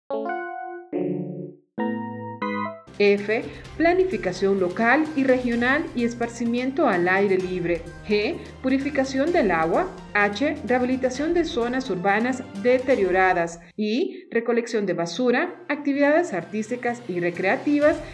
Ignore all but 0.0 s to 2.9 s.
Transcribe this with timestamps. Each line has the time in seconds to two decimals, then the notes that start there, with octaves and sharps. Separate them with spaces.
0.10 A3 C#4
0.25 F4 F#5
0.93 D3 F3 F#3
1.78 A2 B3 A#5
2.42 G#2 B4 B5 C6 D#6 B6
2.65 E5